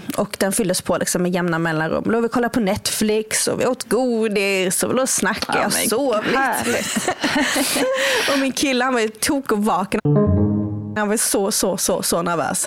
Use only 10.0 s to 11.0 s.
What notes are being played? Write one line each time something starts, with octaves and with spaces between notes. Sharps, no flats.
D3
G#3
F#2
G#2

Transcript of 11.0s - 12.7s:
Han var så, så, så, så nervös.